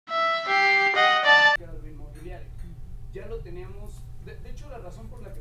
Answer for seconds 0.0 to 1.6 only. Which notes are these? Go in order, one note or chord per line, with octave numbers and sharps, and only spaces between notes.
E5
G4 C7
D#5 F#5
D5 A5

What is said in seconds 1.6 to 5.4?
que era lo inmobiliario. Ya lo teníamos, de, de hecho la razón por la que